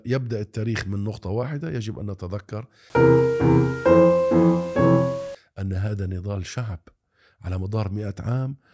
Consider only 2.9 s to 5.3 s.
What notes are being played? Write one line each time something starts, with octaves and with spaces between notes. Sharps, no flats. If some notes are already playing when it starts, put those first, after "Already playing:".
E2 C3 E3 A#4
E2 C3 E3
F2 E3 C5
F2 E3
F2 C3 E3 C#5